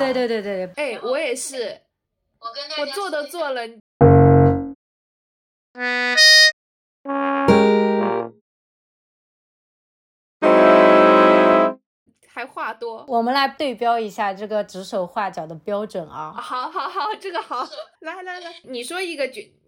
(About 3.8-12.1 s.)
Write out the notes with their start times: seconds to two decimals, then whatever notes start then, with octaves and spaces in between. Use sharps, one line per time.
4.01 F#1
5.78 B3
6.16 D#5
7.06 C#4
7.48 G#3 G4 A#4
7.98 A#2
10.43 F#3 G#3 C4 D#4 E4 E5